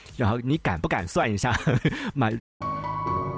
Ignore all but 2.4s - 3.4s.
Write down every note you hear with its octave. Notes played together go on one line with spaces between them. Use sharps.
G#1 C#6
B5
F#2 C#3 C#6